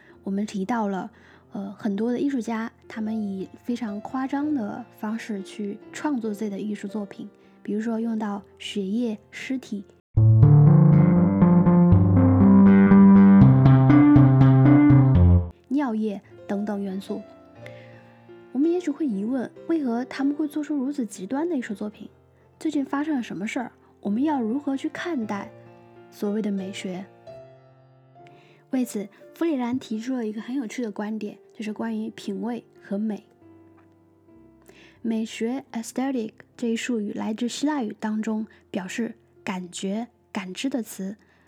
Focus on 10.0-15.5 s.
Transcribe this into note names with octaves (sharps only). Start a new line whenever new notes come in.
A2
D3
F3
G2
G2
F3
F3
G2
C4
G3
G2
G3
G2
C3
C3
D4
C3
C3
D4
C3
F2